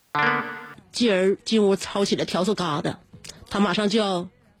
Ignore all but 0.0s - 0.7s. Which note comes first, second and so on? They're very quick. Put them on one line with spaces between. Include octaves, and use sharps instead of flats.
D3 D4 A#3 B3